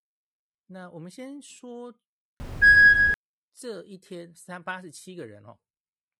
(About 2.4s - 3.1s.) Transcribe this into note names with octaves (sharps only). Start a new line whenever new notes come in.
G#6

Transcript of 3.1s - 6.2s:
这一天三八十七个人哦，